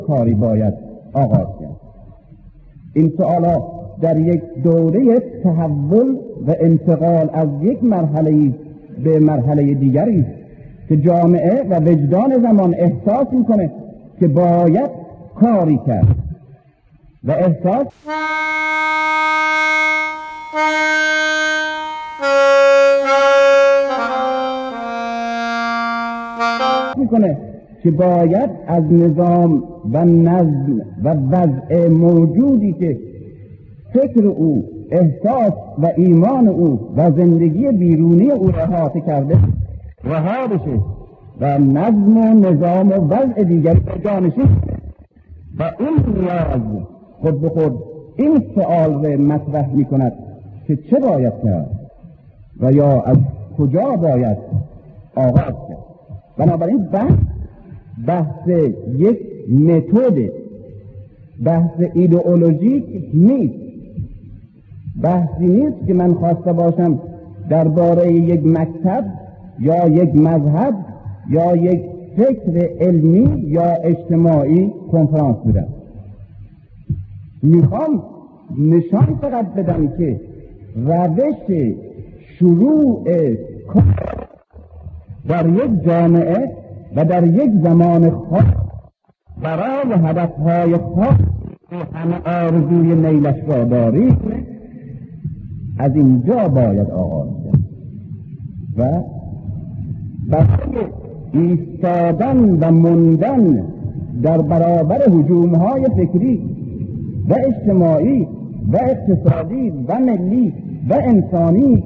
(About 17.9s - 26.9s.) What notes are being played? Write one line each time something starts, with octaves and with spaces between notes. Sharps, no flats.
D#4
D#4
C#4
C#4
C4
A#3
C4
A#3
A#3
C4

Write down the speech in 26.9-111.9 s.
می‌کنه که باید از نظام و نظم و وضع موجودی که فکر او احساس و ایمان او و زندگی بیرونی او را کرده رها بشه. و نظم و نظام و وضع دیگری به جانشین. و این نیاز خود به خود این سؤال را مطرح می کند که چه باید کرد و یا از کجا باید آغاز کرد. بنابراین بحث بحث یک متد بحث ایدئولوژیک نیست. بحثی نیست که من خواسته باشم درباره یک مکتب یا یک مذهب یا یک فکر علمی یا اجتماعی کنفرانس بدم می‌خوام نشان فقط بدم که روش شروع در یک جامعه و در یک زمان خاص برای هدفهای خاص همه آرزوی نیلش را داریم از اینجا باید آغاز کرد. و برای ایستادن و موندن در برابر حجوم های فکری و اجتماعی و اقتصادی و ملی و انسانی